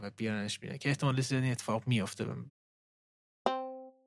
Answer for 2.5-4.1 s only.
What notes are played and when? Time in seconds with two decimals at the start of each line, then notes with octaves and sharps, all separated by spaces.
3.46 C4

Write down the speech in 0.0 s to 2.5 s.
و بیارنش بیارن که احتمال زیادی اتفاق میافته